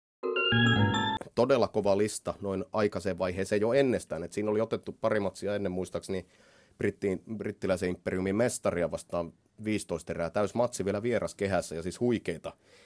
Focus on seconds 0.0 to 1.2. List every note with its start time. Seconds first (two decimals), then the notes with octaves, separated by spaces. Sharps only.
0.23 F#4 A4 A#4
0.36 G4 C5 F6
0.52 A#2 G#5 G#6
0.64 C#4 A4 E6
0.76 G#2 E4 B4 F#5
0.94 A5 C#6 E6 A6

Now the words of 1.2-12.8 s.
todella kova lista noin aikaiseen vaiheeseen jo ennestään. Et siinä oli otettu pari matsia ennen muistaakseni Brittiin, brittiläisen imperiumin mestaria vastaan 15 erää, täys matsi vielä vieras kehässä ja siis huikeita.